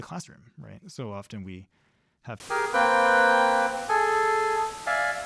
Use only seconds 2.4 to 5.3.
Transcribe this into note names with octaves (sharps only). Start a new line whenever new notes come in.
G4 G#4 A#4 G#5
A#3 C4 B4 G5
G#4 A4 G#5
D5 E5 F5 G#5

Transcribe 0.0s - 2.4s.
classroom. Right. So often we have